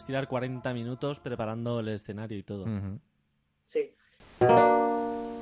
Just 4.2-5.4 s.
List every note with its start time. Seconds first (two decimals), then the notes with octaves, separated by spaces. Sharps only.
4.41 B2
4.49 A#3
4.57 D4